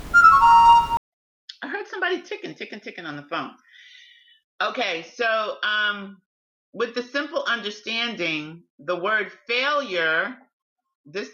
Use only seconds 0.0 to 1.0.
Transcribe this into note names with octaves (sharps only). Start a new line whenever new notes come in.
F6
E6
C#6
A#5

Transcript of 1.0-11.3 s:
I heard somebody ticking, ticking, ticking on the phone. Okay, so um, with the simple understanding, the word failure, this